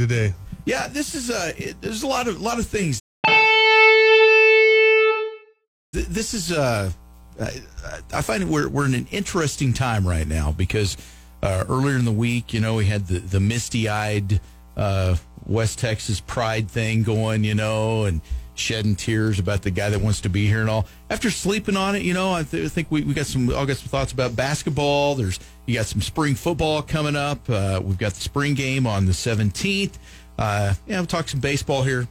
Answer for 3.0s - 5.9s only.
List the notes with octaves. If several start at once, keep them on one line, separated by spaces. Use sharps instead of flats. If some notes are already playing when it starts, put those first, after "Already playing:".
A4 A5